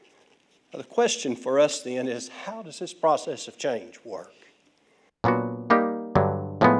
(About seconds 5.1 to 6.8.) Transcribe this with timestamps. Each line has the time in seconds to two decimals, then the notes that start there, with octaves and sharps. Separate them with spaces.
5.24 A#2 F#3 B3 D4 F#4
5.70 G3 A#3 D#4 G4
6.15 G2 D3 F#3
6.61 A2 F3 G#3 B3